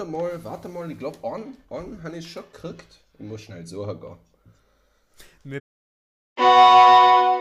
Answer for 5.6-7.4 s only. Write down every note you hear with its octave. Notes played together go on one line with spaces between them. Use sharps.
B3 F#4